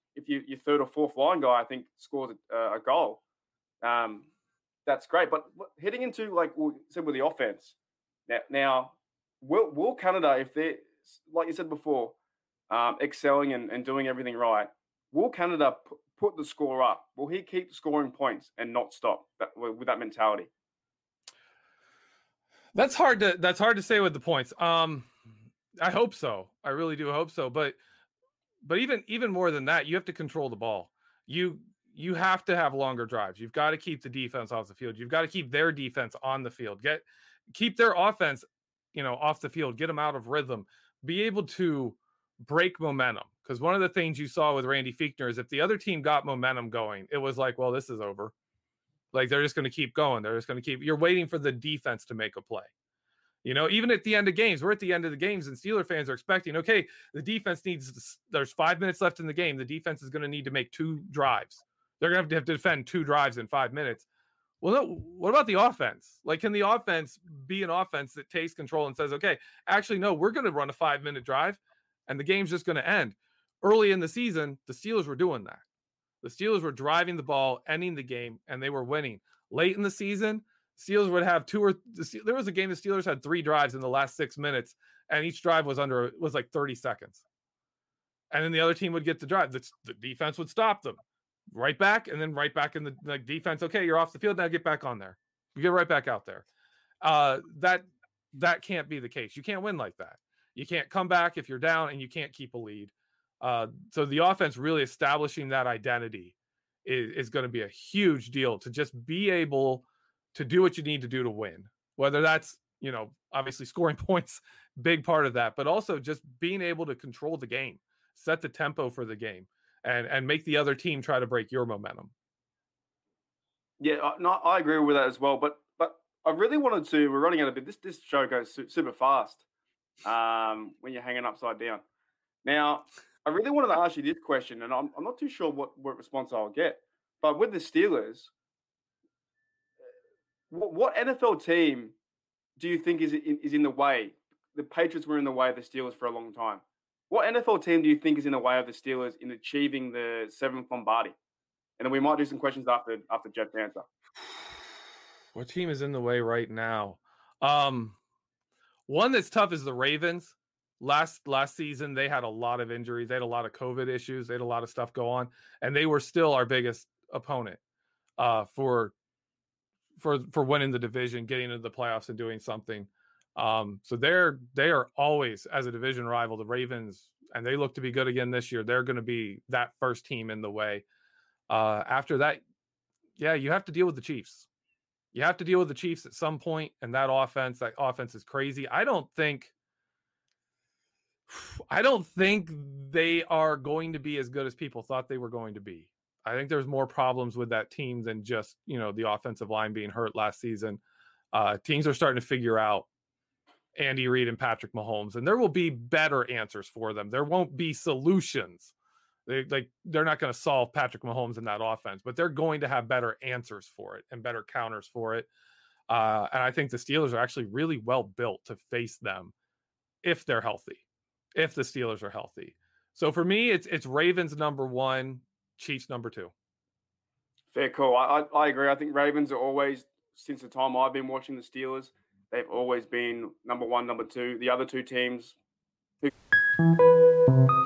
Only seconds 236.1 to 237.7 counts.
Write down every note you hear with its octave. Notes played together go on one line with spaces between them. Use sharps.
G#6
E3
B4
C3
D#6